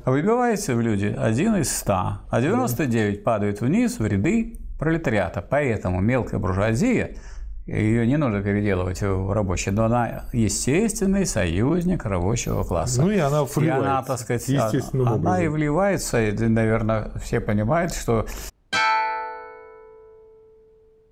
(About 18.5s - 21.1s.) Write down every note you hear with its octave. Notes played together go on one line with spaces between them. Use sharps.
A4 B4 E5 G5